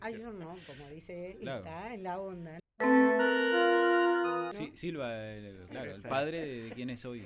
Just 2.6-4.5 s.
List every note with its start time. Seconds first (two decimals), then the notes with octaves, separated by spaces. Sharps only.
2.80 A3 C4 A4 B4
3.19 A#4 A#5 F#6
3.53 F4
4.24 E3 D#6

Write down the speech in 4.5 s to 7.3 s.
Sí, Silva, el- claro, el Exacto. padre de, de quién es hoy.